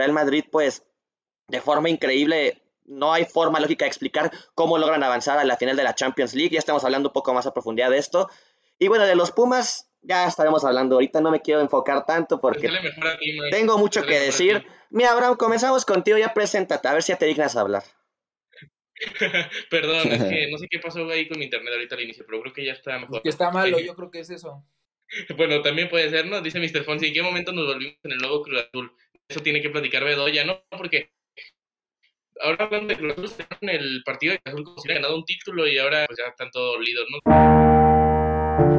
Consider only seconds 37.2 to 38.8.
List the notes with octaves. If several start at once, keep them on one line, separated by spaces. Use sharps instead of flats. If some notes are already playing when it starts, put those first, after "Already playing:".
D#2 D#3 A#3 D#4
D3 F3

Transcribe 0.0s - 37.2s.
Real Madrid, pues, de forma increíble, no hay forma lógica de explicar cómo logran avanzar a la final de la Champions League. Ya estamos hablando un poco más a profundidad de esto. Y bueno, de los Pumas ya estaremos hablando. Ahorita no me quiero enfocar tanto porque ti, tengo mucho que decir. Mira, Abraham, comenzamos contigo. Ya preséntate, a ver si ya te dignas a hablar. Perdón, es que no sé qué pasó ahí con mi internet ahorita al inicio, pero creo que ya está mejor. Que está malo, yo creo que es eso. Bueno, también puede ser, ¿no? Dice Mr. Fonsi, ¿en qué momento nos volvimos en el logo Cruz Azul? Eso tiene que platicar Bedoya, ¿no? Porque ahora hablando de Cruz Azul, en el partido de Azul como si hubiera ganado un título y ahora pues ya están todos dolidos, ¿no?